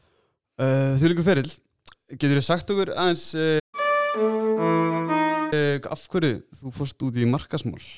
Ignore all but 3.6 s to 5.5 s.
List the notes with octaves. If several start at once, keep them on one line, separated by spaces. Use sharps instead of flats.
D5
A3
E3
D#4